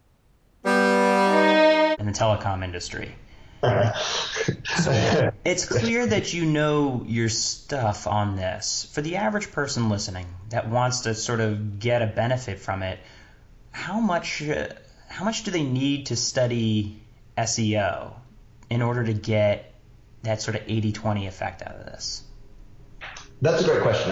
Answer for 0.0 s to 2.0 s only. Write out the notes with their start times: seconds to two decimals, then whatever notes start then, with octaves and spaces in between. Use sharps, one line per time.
0.66 G3 B3
1.30 D#4